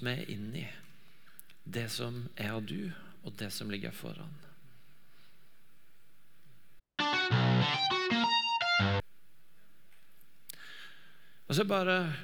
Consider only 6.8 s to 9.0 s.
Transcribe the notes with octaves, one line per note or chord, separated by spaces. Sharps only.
D4
F#4
B1
D3
G5
F#4
A#3
A#5
F5
G2